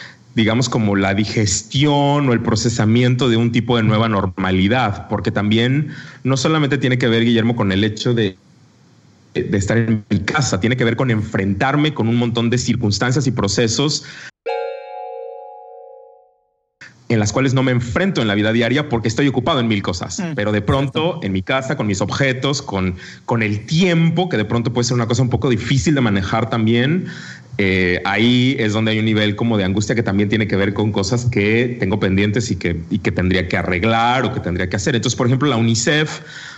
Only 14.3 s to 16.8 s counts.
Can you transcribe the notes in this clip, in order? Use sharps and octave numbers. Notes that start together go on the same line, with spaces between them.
A#4 C5 C#5 F#5 G#5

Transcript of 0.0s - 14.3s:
digamos, como la digestión o el procesamiento de un tipo de nueva normalidad, porque también no solamente tiene que ver, Guillermo, con el hecho de de estar en mi casa, tiene que ver con enfrentarme con un montón de circunstancias y procesos